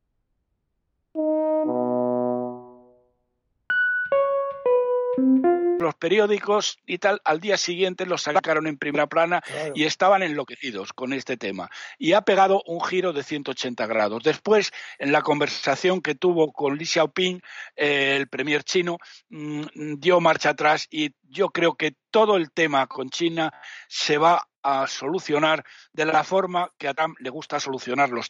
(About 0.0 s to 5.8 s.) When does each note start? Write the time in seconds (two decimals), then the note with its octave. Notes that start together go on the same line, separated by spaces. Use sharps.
1.16 D#4
1.66 B2
3.70 F#6
4.12 C#5
4.66 B4
5.18 C4
5.44 F4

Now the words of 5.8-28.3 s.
los periódicos y tal, al día siguiente los sacaron en primera plana claro. y estaban enloquecidos con este tema. Y ha pegado un giro de 180 grados. Después, en la conversación que tuvo con Li Xiaoping, eh, el premier chino, mmm, dio marcha atrás y yo creo que todo el tema con China se va a solucionar de la forma que a Trump le gusta solucionar los